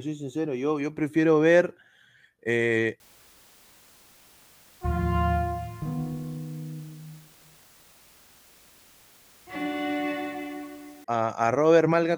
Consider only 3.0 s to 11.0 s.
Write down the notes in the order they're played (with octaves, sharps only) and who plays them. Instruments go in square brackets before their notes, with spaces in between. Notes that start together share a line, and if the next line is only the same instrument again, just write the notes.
[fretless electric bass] D#2 A2 F3 [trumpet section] F4
[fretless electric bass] D#3 B3
[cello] D4 F#4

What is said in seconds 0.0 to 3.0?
soy sincero, yo, yo prefiero ver eh,